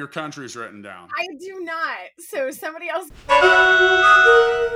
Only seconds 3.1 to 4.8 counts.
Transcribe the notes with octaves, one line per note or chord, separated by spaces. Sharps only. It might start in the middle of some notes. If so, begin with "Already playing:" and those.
D4 C#5 B5
F#4 E5 F#5
D#6
A#4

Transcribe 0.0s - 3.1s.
your countries written down? I do not. So somebody else